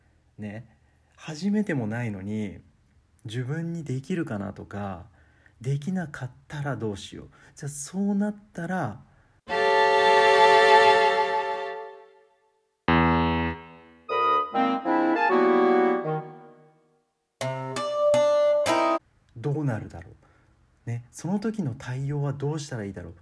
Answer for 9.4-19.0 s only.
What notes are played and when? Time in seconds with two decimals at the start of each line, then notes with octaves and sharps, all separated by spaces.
9.51 G4 A4 C#5 F5 A5
12.88 E2
14.09 D2 A#4 B5 D#6
14.53 A#2 D#3 G#3 A#3 C4
14.86 F3 G#3 C4 D4 E4
15.15 A#3 G#4 F5 G#5 A5
15.30 F#3 G3 A#3 B3 E4 F#4
16.04 D#3
17.41 C3
17.76 D5
18.14 D4
18.66 C4 D#4 E4 A#4